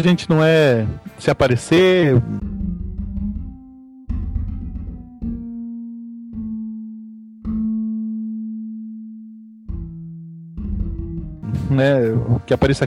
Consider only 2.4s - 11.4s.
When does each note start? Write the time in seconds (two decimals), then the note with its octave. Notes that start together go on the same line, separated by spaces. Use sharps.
2.41 G3
2.60 F3
2.79 F#3
2.98 G3
3.17 G#3
3.35 C4
4.09 B3
4.23 C4
4.35 B3
4.48 C4
4.61 B3
4.75 C4
4.87 B3
5.22 A#3
6.33 A3
7.45 A3
9.69 E3
10.57 G3
10.64 F#3
10.72 F3
10.80 E3
10.98 E3
11.17 D#3